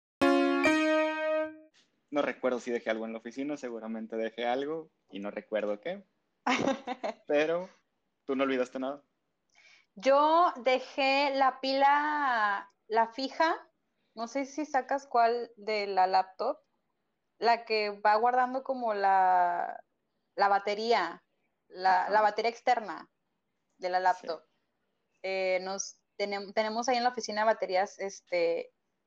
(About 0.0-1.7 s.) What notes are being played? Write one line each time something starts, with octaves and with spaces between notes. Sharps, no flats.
C#4 F4
D#4 D#5 D7